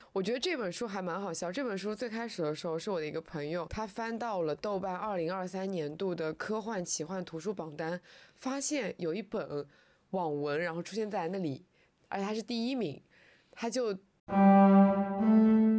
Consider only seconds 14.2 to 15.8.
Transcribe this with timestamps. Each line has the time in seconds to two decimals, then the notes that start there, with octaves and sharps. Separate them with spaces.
14.29 G3
15.20 A3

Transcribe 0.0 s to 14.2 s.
我觉得这本书还蛮好笑。这本书最开始的时候是我的一个朋友，他翻到了豆瓣二零二三年度的科幻奇幻图书榜单，发现有一本网文，然后出现在那里，而且他是第一名，他就。